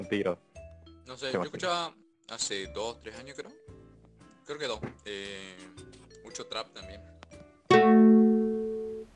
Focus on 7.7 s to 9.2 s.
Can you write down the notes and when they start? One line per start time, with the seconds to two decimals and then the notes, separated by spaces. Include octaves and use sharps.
7.71 A3 F#4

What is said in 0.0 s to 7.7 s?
un tiro. No sé, ¿Qué yo escuchaba hace dos, tres años creo. Creo que dos. Eh, mucho trap también.